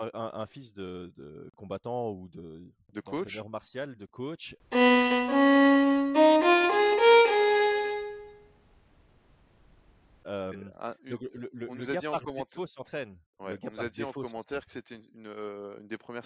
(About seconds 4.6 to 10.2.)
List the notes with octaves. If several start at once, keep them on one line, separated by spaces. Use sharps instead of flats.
B3
C#4
D#4
F4
G#4
A#4
G#4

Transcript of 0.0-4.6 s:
un, un, fils de, de, combattant ou de, de coach, martial, de coach.